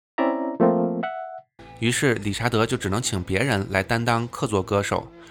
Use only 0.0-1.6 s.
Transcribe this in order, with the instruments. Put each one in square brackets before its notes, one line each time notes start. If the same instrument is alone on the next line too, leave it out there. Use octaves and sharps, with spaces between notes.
[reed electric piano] C4 C#4 E4 D5 E5 A#5
F3 A3 A#3 C4
E5 F#5